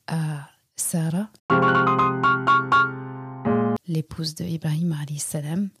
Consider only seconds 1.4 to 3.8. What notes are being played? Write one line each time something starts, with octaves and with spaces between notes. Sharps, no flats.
C3 F3 G#3 C#6 F6
C#6 F6
F#6
C#6 F6
C6 D#6
C6 D#6
C#6 F6
C#6 F6
C#6 F6
A#2 G#3